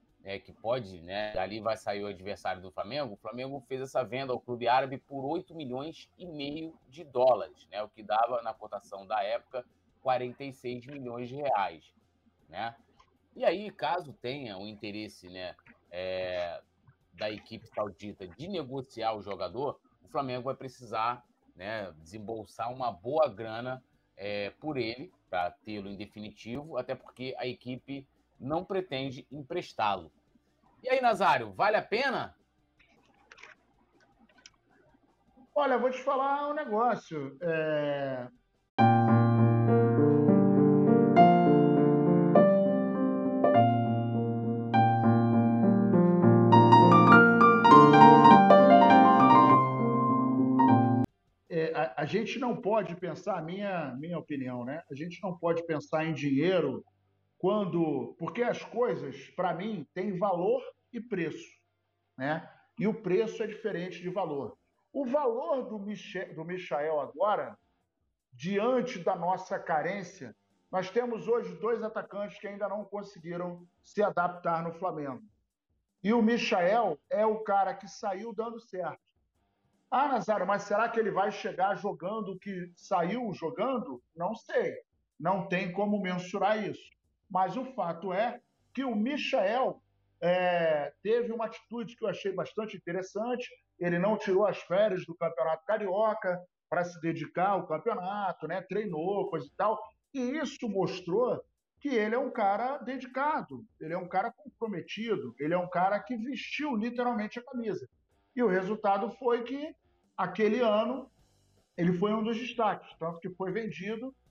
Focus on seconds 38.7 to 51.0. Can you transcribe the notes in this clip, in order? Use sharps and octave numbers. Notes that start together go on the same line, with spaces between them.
A#2 G5
A#2
A#2
A#3
D3
G3
D3
A#3
F3 F5
D3
D3
F3
G3 D5
C4
C4
C4
D5
A#2 F5
A#2
A#3
A#3
A#2 G5
A#2
A#2
G3
F3
A#2
A#2 A#5
A#5
F3
D6
D6
A#3 F6
A#3 D6
A#5
D3 C6
G5
A#3 A#5
A#5
G3 G5
D5
C4
F5
A#5
C4 G5
C6
C3 D6
A#5
C6
C3 C6
A#3
C3
C3
A#5
A#2 G5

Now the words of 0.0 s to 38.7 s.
né, que pode, né, dali vai sair o adversário do Flamengo. O Flamengo fez essa venda ao clube árabe por 8 milhões e meio de dólares, né, o que dava na cotação da época 46 milhões de reais, né? E aí, caso tenha o interesse, né, é, da equipe saudita de negociar o jogador, o Flamengo vai precisar né, desembolsar uma boa grana é, por ele, para tê-lo em definitivo, até porque a equipe não pretende emprestá-lo. E aí, Nazário, vale a pena? Olha, vou te falar um negócio. É,